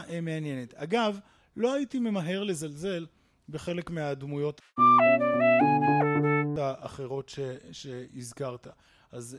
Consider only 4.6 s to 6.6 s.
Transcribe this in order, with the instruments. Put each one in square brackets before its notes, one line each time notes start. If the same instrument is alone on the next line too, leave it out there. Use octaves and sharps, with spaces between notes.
[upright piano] B2 [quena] D6
[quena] E5
[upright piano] C#4
[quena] D5
[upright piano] B2
[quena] E5
[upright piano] D3 [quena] G#5
[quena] G#5
[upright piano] D3
[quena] A4
[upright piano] D3
[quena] A4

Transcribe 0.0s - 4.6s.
אה, מעניינת. אגב, לא הייתי ממהר לזלזל בחלק מהדמויות